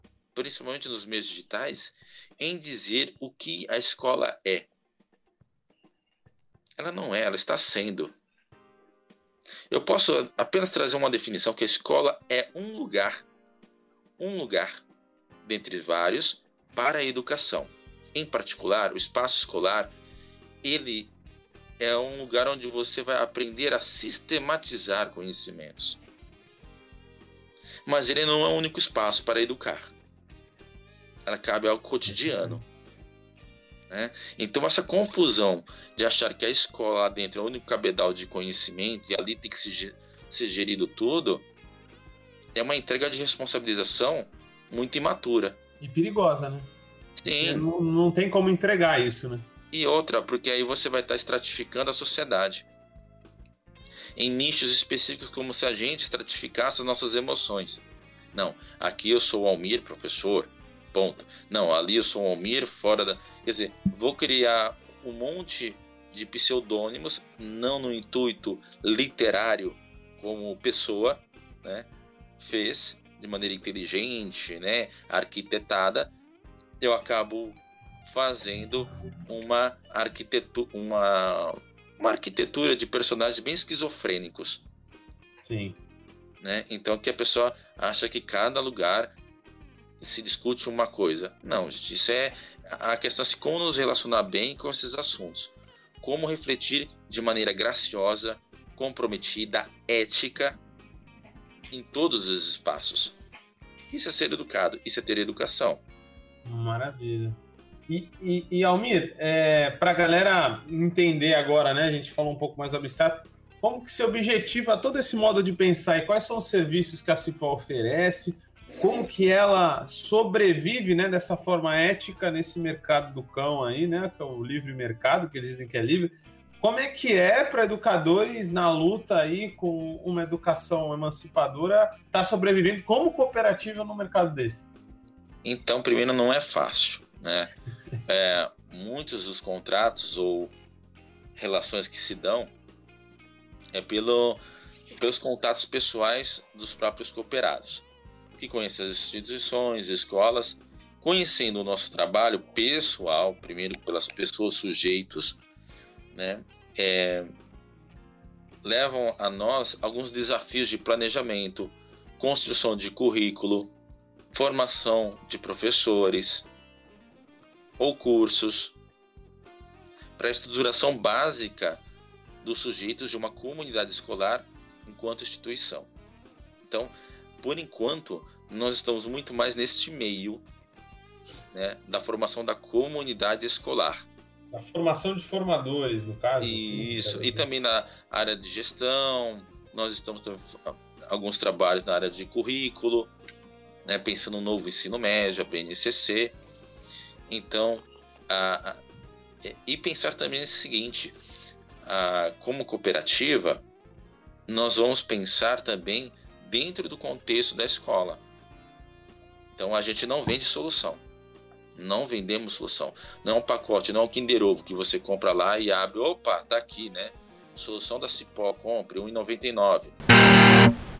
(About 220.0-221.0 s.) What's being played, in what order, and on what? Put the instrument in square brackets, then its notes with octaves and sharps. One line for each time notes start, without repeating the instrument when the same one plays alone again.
[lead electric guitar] A#2 G3